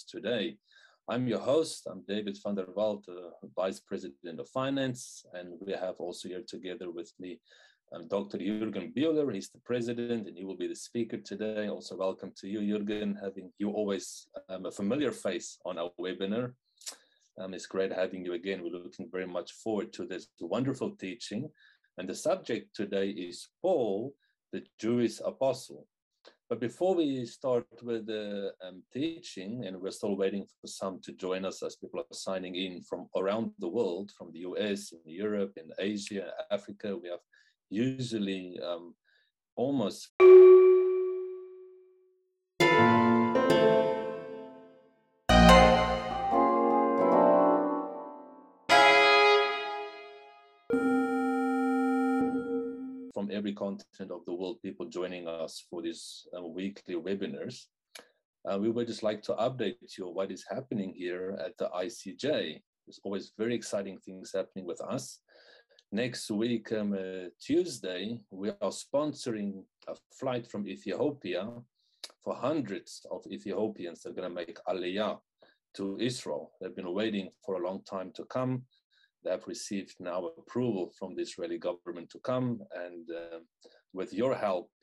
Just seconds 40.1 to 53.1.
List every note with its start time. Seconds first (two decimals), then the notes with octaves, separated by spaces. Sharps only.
40.20 F#4
42.60 A4 B4 F5
42.78 A#2
43.35 C4
43.50 A3
45.29 A#1 D#5 F#5 G5
45.49 A4 C5 F#5 C7
46.11 G4
46.31 A#3 C#4 F4 G#4
46.70 G4 G#4
46.98 F#3 B3 E4
47.12 C4 D4 F#4
48.70 C#4 E4 G#4 F5
50.70 C4 A#4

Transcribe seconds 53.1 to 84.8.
from every continent of the world, people joining us for these uh, weekly webinars. Uh, we would just like to update you on what is happening here at the ICEJ. There's always very exciting things happening with us. Next week, um, uh, Tuesday, we are sponsoring a flight from Ethiopia for hundreds of Ethiopians that are going to make Aliyah to Israel. They've been waiting for a long time to come have received now approval from the Israeli government to come. And uh, with your help